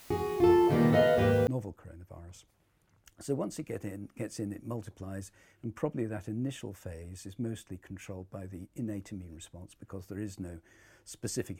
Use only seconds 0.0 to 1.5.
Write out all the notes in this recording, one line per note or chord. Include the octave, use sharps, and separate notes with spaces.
F#4 G#4
F4 A4
A#2 D#3 F#3 G3 A#3 B3
A4 B4 D#5 F5
D#2 G#2 A#3 G4 B4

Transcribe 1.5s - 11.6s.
novel coronavirus. So once it get in, gets in, it multiplies, and probably that initial phase is mostly controlled by the innate immune response because there is no specific